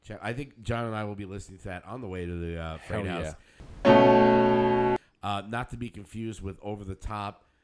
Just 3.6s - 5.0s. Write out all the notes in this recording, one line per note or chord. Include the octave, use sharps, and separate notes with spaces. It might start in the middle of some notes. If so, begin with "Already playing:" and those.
B2 A3 C#4